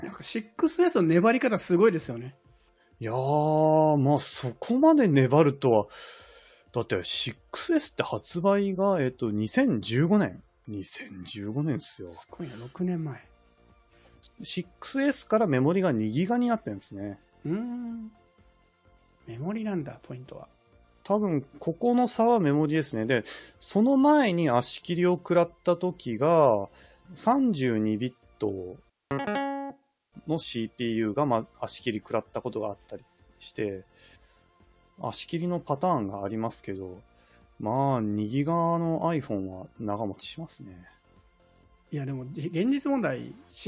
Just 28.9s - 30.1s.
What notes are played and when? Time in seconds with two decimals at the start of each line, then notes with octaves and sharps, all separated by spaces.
29.11 C#3
29.19 C#4
29.27 G#3
29.35 C#4